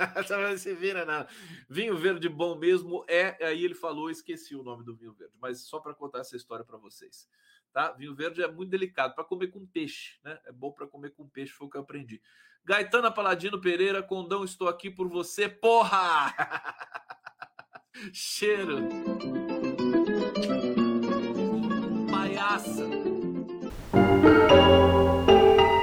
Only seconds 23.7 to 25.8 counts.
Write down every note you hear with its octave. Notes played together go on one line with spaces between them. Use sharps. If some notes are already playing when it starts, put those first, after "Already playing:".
G2 A#2 F5
D#4 A4 F6
F1 G4 C#5 B5 F7
A3 G4 G#5 F7
A#5 B6 F7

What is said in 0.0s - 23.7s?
não se vira nada. Vinho verde bom mesmo é. Aí ele falou, esqueci o nome do vinho verde, mas só para contar essa história para vocês. Tá? Vinho verde é muito delicado para comer com peixe, né? É bom para comer com peixe, foi o que eu aprendi. Gaetana Paladino Pereira, Condão, estou aqui por você, porra! Cheiro. Palhaça.